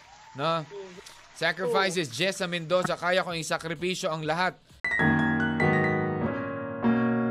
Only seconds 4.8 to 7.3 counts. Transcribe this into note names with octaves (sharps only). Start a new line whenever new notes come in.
B6
A#6
F#2 D#3 A#3 G#6
G#6
F#6
G#2 D#3 F#3 B3 B6
A#6
B6
A#2 A#3 C#4
B2 A#3 C#4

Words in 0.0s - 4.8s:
No? Sacrifices, Jessa Mendoza, kaya kong isakripisyo ang lahat.